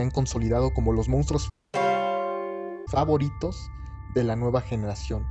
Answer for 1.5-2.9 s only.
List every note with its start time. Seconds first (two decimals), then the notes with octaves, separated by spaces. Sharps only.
1.74 G3 F4 C#5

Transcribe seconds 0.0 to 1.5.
han consolidado como los monstruos